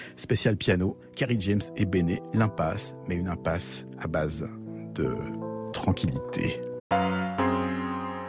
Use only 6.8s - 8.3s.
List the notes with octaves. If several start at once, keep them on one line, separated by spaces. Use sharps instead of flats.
F#2 F#3 B4 F5
F#2 C4 G#4 C6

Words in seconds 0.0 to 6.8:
spécial piano, Kerry James et Béné, l'impasse, mais une impasse à base de tranquillité